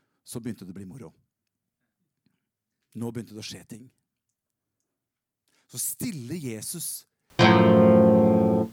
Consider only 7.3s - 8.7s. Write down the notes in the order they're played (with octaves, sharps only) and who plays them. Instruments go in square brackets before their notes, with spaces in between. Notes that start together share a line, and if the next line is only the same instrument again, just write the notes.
[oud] F#2 A2 F3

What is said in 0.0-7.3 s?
så begynte det å bli moro. Nå begynte det å skje ting. Så stiller Jesus